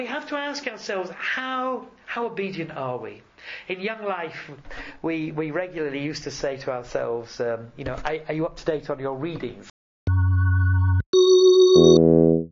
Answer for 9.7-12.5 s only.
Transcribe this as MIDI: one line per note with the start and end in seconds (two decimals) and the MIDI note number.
10.07 11.00 42
11.13 11.97 66
11.76 12.38 40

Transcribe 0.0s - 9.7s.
we have to ask ourselves, how, how obedient are we? In young life, we, we regularly used to say to ourselves, um, you know, are, are, you up to date on your readings?